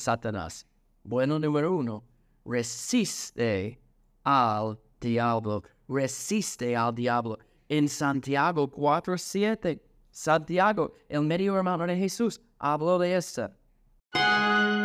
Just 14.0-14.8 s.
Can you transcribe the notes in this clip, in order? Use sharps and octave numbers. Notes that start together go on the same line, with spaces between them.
G#3 G#4 F#5 C6 F#6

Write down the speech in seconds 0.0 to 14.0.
Satanás? Bueno, número uno, resiste al diablo. Resiste al diablo. En Santiago 4.7, Santiago, el medio hermano de Jesús, habló de esto.